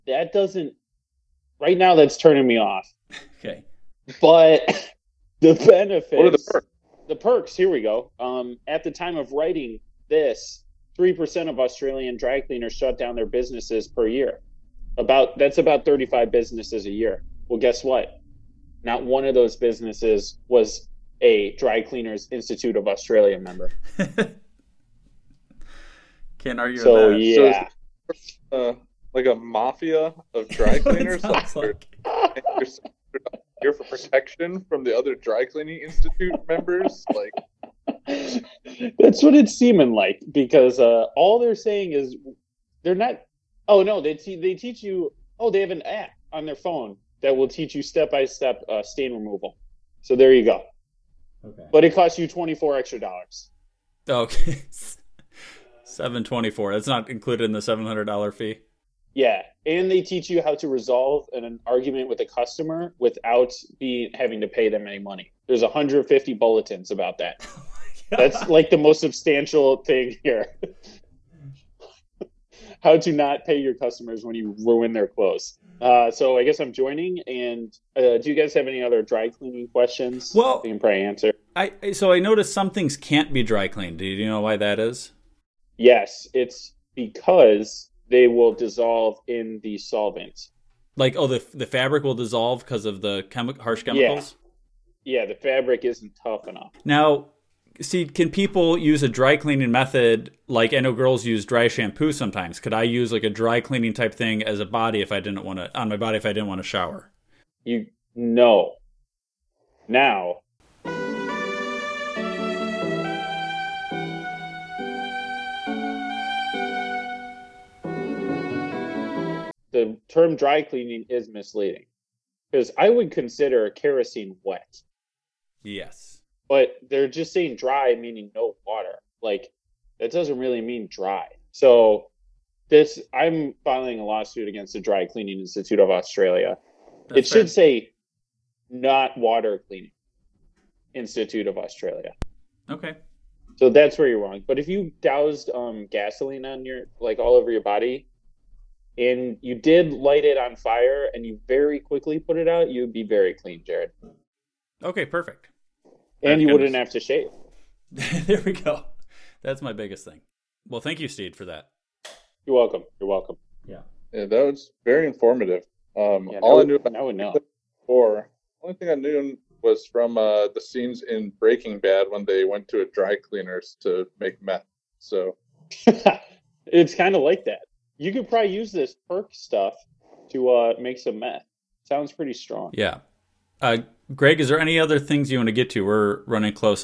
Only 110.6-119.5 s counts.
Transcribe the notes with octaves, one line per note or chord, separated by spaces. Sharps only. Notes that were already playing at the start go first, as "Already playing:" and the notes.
E3 G3 B4
G3 B3
A3 C#4
G3 B3
F#3 A3 D5
G3 B3
G3 B3
F#3 A3 E5
F#3 A3
F#3 A3
E3 G3
G5
E3 G3 F#5
F#5
G3 B3 G5
A3 C#4 F#5
G5
G3 B3 F#5
E3 G3 F#4
G3 B3
A3 C#4
G3 B3
C#3 E3 F#4
B2 D3
G3 B3 E4
A3 C#4
E3 G3